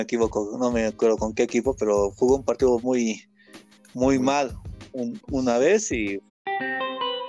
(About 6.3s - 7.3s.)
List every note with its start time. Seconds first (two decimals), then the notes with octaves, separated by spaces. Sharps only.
6.47 G4
6.61 C4
6.81 C5
7.01 B4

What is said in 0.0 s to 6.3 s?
equivoco, no me acuerdo con qué equipo, pero jugó un partido muy, muy mal una vez y